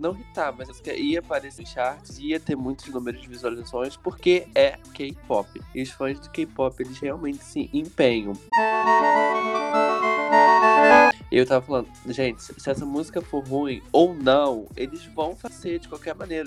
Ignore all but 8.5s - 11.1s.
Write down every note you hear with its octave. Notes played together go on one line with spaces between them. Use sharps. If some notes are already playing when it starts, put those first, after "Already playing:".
A#5
A3 A5
F#4
A3 A#5
D4 A#5
A3 B5
F#4
C#6
A3
D6
D4
A3 E6
F#4
A3 C6
D4
A3 A#5
F#4
A3 A5
D4
A5
B3 G#5